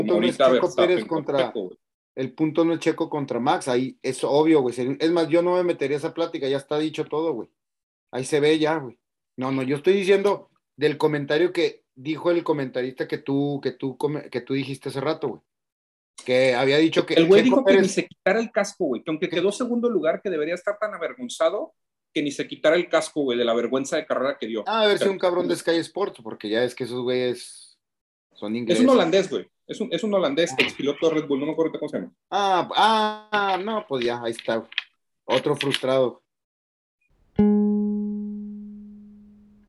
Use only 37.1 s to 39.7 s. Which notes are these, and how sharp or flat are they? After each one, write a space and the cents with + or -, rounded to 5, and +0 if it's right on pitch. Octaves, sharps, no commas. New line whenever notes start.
G#3 +0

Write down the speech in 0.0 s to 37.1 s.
punto no es Checo Pérez con contra, Checo, el punto no es Checo contra Max, ahí es obvio, güey. Es más, yo no me metería esa plática, ya está dicho todo, güey. Ahí se ve ya, güey. No, no, yo estoy diciendo del comentario que dijo el comentarista que tú, que tú, que tú dijiste hace rato, güey. Que había dicho que El güey dijo que ni se quitara el casco, güey, que aunque quedó segundo lugar, que debería estar tan avergonzado, que ni se quitara el casco, güey, de la vergüenza de carrera que dio. Ah, a ver si un cabrón de Sky Sports, porque ya es que esos güeyes son Es ingleses. un holandés, güey. Es un, es un holandés, ex piloto de Red Bull, no me acuerdo cómo se llama. Ah, ah, no, pues ya, ahí está. Otro frustrado.